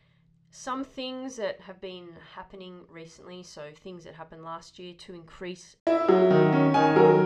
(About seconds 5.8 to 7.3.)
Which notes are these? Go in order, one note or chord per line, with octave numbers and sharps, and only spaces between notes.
E4 E5
F#3
D#3
C#4
D#3 G#5
F#3 A#4